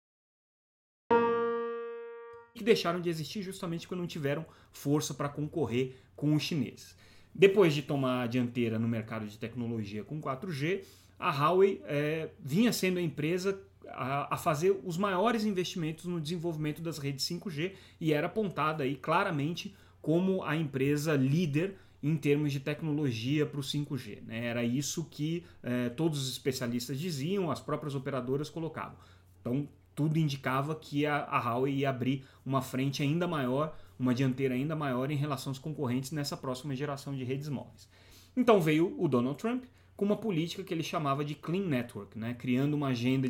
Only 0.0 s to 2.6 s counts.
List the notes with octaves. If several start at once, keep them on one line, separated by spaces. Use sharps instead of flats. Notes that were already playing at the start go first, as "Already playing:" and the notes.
A#3